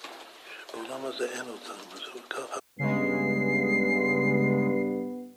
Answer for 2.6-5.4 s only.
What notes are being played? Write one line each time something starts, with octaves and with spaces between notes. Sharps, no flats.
G2 C#3 G#3 B3 C7